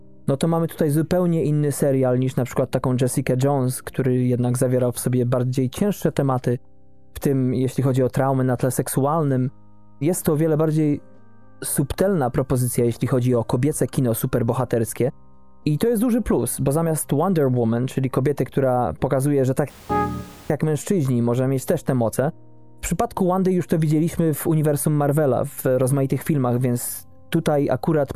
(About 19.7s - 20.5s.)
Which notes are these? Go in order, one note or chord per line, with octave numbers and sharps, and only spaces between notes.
E2 B2 F#3 A3 D4 G#4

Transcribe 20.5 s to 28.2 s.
jak mężczyźni może mieć też te moce, w przypadku Wandy już to widzieliśmy w uniwersum Marvela, w rozmaitych filmach, więc tutaj akurat